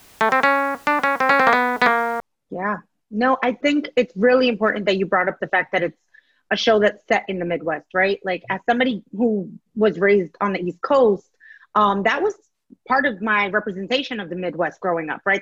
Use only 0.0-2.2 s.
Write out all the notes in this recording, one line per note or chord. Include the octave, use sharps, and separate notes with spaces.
A3
C4
C#4
D4
C#4
C4
C#4
C4
A#3
B3
B3
A#3